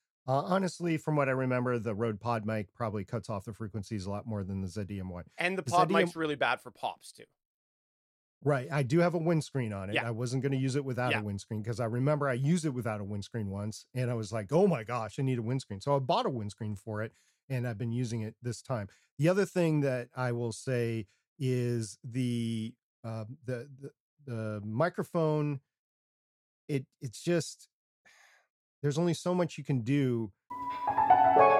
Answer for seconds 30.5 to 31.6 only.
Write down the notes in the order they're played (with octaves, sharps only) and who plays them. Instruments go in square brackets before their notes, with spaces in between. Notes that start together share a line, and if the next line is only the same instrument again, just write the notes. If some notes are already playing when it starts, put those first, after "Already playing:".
Already playing: [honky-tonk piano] B5
G#5
A5
F#5
E5
[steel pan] A4 C#5 G#5 C#6 [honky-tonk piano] D5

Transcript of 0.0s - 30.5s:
Uh, honestly, from what I remember, the Rode Pod mic probably cuts off the frequencies a lot more than the ZDM one. And the Pod ZDM... mic's really bad for pops too. Right. I do have a windscreen on it. Yeah. I wasn't going to use it without yeah. a windscreen because I remember I used it without a windscreen once and I was like, oh my gosh, I need a windscreen. So I bought a windscreen for it and I've been using it this time. The other thing that I will say is the Um, the, the the microphone. It it's just there's only so much you can do